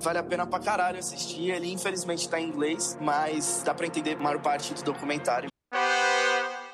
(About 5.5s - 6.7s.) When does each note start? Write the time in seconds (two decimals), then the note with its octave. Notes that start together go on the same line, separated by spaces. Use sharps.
5.73 B3 G4 B4 C5 F#5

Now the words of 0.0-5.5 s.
Vale a pena pra caralho assistir. Ele infelizmente tá em inglês, mas dá pra entender a maior parte do documentário.